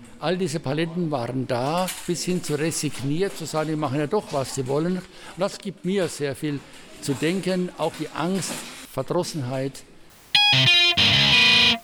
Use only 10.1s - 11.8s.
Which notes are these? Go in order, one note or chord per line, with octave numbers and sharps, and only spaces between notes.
G#5
C3
F4
G2 A#3
C#2
A#3 B4